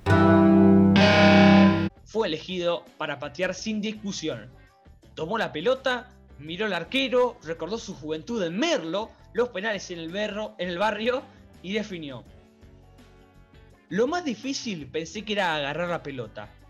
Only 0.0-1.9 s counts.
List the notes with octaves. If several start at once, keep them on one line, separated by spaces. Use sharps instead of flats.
G2 E3
G3 D#5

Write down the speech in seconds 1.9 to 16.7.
fue elegido para patear sin discusión. Tomó la pelota, miró al arquero, recordó su juventud en Merlo, los penales en el, berro, en el barrio y definió. Lo más difícil pensé que era agarrar la pelota,